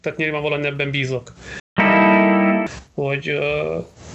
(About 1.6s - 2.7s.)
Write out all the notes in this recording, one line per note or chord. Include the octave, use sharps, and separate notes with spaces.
G3 A#3 D#4 E4 A4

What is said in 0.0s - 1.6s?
Tehát nyilvánvalóan ebben bízok,